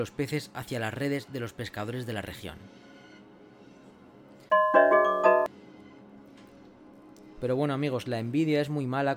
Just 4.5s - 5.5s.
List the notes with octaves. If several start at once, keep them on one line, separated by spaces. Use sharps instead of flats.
D#5 C6
D4 F#4 B4 C#5 D#5 E5
F#4 G#4 D#5
D6
F#4 B4 D#5 E5 A5 D#6